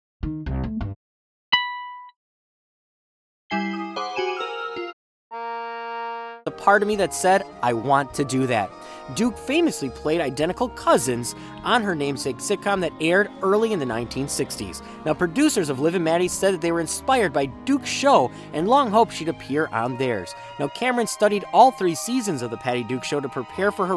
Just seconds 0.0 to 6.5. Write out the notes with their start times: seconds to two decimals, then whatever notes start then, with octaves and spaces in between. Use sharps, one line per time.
0.23 D#3
0.46 C2
0.64 A3
0.81 G2
1.53 B5
3.50 G3 E4 G#5 C7 G7
3.73 D#6
3.96 G#4 C5 F#5 B5 D6
4.16 F#4 G4 G#5 D#7 E7
4.37 A#4 E6 F6
4.76 F4
5.32 A#3 A#5